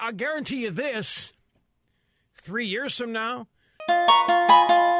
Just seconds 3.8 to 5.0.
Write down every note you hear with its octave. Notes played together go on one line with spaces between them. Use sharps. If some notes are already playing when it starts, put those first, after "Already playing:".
Already playing: D#5
F4
B4 A#5 C#6
F4
D#5 G#5 B5
F4